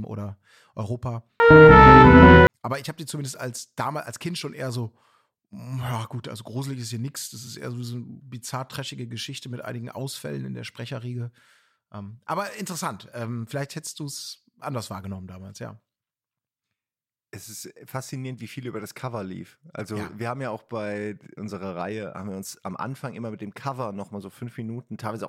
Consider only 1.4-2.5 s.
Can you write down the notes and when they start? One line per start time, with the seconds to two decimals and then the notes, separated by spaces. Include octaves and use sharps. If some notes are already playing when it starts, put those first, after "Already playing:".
Already playing: A#4
1.50 D#3
1.69 C2 A4
1.86 C3
2.04 E2 B4
2.22 F#3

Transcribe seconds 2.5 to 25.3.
Aber ich habe die zumindest als damals als Kind schon eher so ja, gut, also gruselig ist hier nichts. Das ist eher so eine bizarr trashige Geschichte mit einigen Ausfällen in der Sprecherriege. Ähm, aber interessant. Ähm, vielleicht hättest du es anders wahrgenommen damals, ja. Es ist faszinierend, wie viel über das Cover lief. Also ja. wir haben ja auch bei unserer Reihe, haben wir uns am Anfang immer mit dem Cover noch mal so fünf Minuten, teilweise